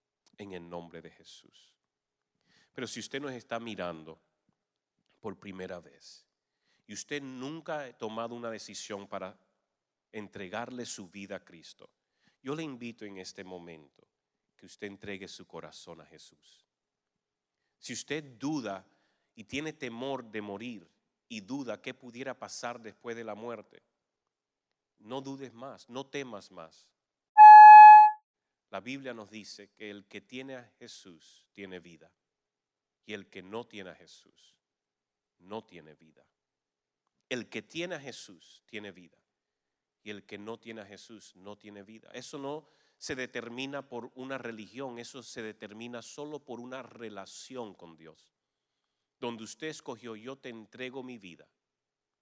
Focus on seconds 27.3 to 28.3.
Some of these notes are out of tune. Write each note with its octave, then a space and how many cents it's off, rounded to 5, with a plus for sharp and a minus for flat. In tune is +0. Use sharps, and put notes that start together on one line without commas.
G#5 +40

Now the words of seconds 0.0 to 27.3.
En el nombre de Jesús. Pero si usted nos está mirando por primera vez y usted nunca ha tomado una decisión para entregarle su vida a Cristo, yo le invito en este momento que usted entregue su corazón a Jesús. Si usted duda y tiene temor de morir y duda qué pudiera pasar después de la muerte, no dudes más, no temas más.